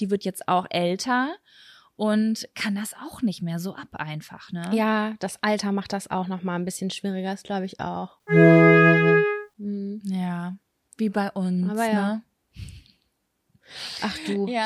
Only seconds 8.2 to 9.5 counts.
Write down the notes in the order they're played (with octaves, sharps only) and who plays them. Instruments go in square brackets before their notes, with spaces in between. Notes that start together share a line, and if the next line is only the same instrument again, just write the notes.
[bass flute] E3 [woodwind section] G#4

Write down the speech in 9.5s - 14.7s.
Mhm. Ja, wie bei uns, Aber ja. Ne? Ach du, ja.